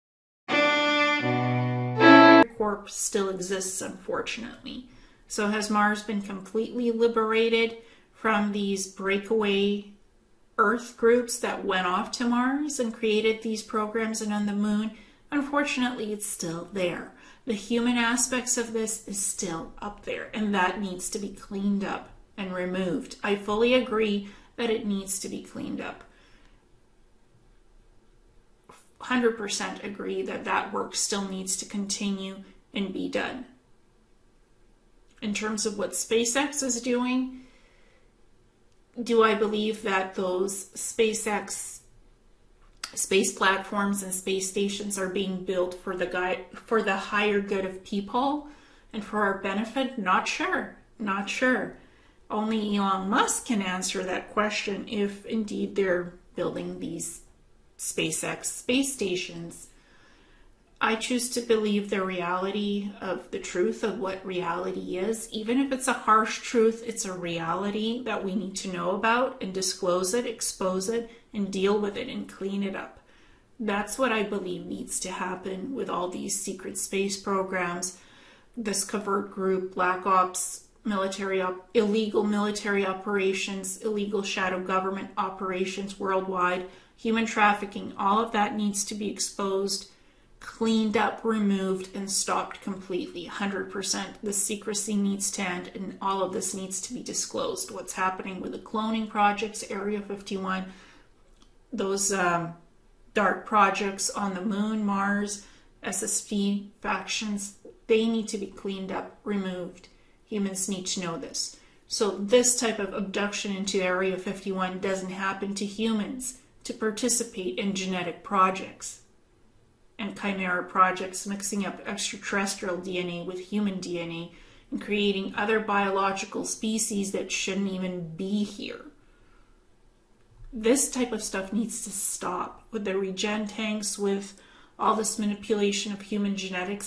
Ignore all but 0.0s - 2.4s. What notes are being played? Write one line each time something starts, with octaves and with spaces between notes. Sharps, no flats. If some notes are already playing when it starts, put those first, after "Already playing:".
D4
B2
C4 C#4 E4 A4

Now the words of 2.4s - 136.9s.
corp still exists, unfortunately. So, has Mars been completely liberated from these breakaway Earth groups that went off to Mars and created these programs and on the moon? Unfortunately, it's still there. The human aspects of this is still up there, and that needs to be cleaned up and removed. I fully agree that it needs to be cleaned up. 100% agree that that work still needs to continue and be done. In terms of what SpaceX is doing, do I believe that those SpaceX space platforms and space stations are being built for the guy for the higher good of people and for our benefit? Not sure. Not sure. Only Elon Musk can answer that question if indeed they're building these SpaceX space stations I choose to believe the reality of the truth of what reality is. Even if it's a harsh truth, it's a reality that we need to know about and disclose it, expose it, and deal with it and clean it up. That's what I believe needs to happen with all these secret space programs, this covert group, Black Ops military op- illegal military operations, illegal shadow government operations worldwide, human trafficking, all of that needs to be exposed, cleaned up, removed, and stopped completely. 100%. The secrecy needs to end, and all of this needs to be disclosed. What's happening with the cloning projects, Area 51, those um, dark projects on the moon, Mars, SSP factions, they need to be cleaned up, removed. Humans need to know this. So, this type of abduction into Area 51 doesn't happen to humans to participate in genetic projects and chimera projects, mixing up extraterrestrial DNA with human DNA and creating other biological species that shouldn't even be here. This type of stuff needs to stop with the regen tanks, with all this manipulation of human genetics,